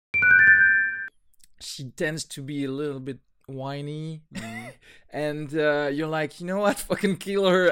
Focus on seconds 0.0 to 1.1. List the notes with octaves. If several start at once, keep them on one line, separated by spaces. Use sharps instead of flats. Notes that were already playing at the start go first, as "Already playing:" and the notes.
D7
F#6
G6
A6
G6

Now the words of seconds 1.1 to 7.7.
she tends to be a little bit whiny, and uh, you're like, you know what, fucking kill her.